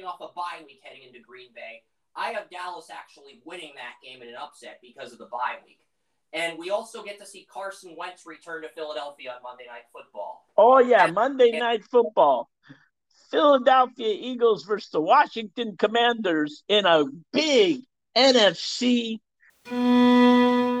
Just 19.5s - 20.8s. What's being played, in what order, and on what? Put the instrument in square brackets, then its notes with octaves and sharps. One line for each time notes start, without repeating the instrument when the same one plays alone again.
[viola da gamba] B3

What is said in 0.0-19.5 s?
off a bye week heading into Green Bay. I have Dallas actually winning that game in an upset because of the bye week. And we also get to see Carson Wentz return to Philadelphia on Monday Night Football. Oh, yeah, and, Monday and, Night Football. Philadelphia Eagles versus the Washington Commanders in a big NFC